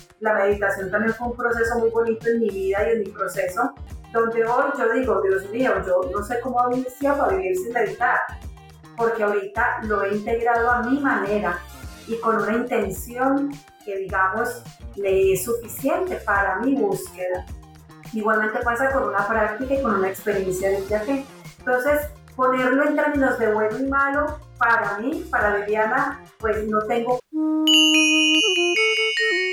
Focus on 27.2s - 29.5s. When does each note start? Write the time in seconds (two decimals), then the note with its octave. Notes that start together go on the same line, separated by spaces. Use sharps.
27.33 D#4
27.67 F#7
27.74 F7
27.94 D#7
28.35 F7
28.42 A4
28.48 F#4
28.56 F4 D#7
28.76 A4 C#7
28.97 A4 C#7
29.17 A4 A#6
29.32 F4
29.37 F#4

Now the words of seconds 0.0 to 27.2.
La meditación también fue un proceso muy bonito en mi vida y en mi proceso, donde hoy yo digo, Dios mío, yo no sé cómo decía para vivir sin meditar, porque ahorita lo he integrado a mi manera y con una intención que digamos le es suficiente para mi búsqueda. Igualmente pasa con una práctica y con una experiencia de viaje. Entonces, ponerlo en términos de bueno y malo, para mí, para Viviana, pues no tengo